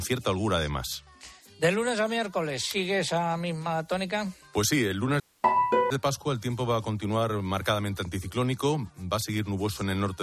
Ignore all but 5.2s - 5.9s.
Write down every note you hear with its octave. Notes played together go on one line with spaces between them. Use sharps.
A5 B5
B4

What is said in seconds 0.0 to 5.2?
cierta holgura además. de lunes a miércoles, ¿sigue esa misma tónica? Pues sí, el lunes